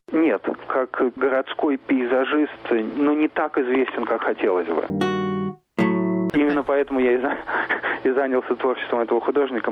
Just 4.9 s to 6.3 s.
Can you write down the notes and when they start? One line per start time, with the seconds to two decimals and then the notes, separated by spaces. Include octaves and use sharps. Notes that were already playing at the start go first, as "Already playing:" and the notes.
Already playing: G2 D#3 G3 A#3
5.01 F#4
5.79 A2 F#3 A3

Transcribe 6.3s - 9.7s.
Именно поэтому я и, за... и занялся творчеством этого художника.